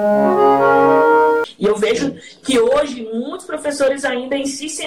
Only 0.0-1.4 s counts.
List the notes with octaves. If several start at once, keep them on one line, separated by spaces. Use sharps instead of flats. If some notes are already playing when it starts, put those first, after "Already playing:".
Already playing: G#3
C#3
F#4
C#3 G#4
C#4 A#4
D#4
D#4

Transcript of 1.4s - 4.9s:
e, eu vejo que hoje muitos professores ainda insistem